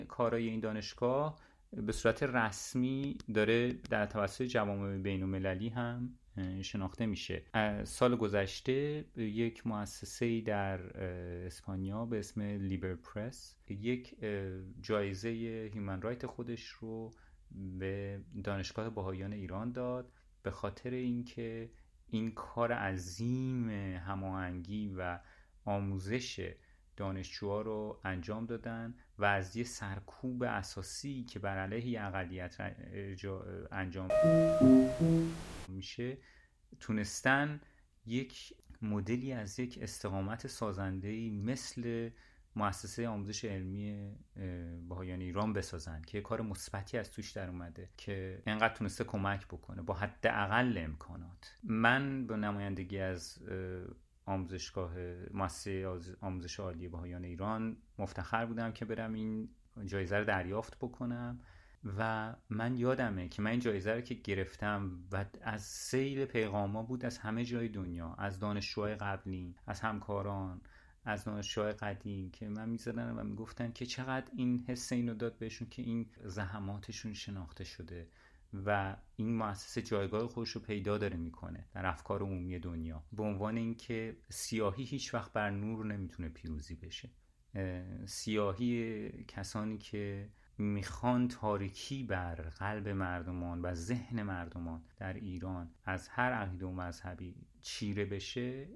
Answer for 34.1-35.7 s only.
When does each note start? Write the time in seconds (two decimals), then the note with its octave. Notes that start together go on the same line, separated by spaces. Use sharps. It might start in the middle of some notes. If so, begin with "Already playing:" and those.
Already playing: D#5
34.23 E3
34.61 C3
34.99 E3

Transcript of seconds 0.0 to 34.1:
کارای این دانشگاه به صورت رسمی داره در توسط جوامع بین المللی هم شناخته میشه. سال گذشته یک مؤسسه در اسپانیا به اسم لیبر پرس یک جایزه هیومن رایت خودش رو به دانشگاه باهایان ایران داد به خاطر اینکه این کار عظیم هماهنگی و آموزش دانشجوها رو انجام دادن و از یه سرکوب اساسی که بر علیه اقلیت انجام